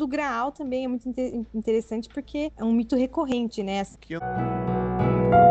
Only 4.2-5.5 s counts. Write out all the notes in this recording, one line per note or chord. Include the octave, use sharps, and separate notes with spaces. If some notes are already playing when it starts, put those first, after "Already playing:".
Already playing: B1 F#5
B2 G#3 B3 E4
B1
B2 G#3 B3 E4
F5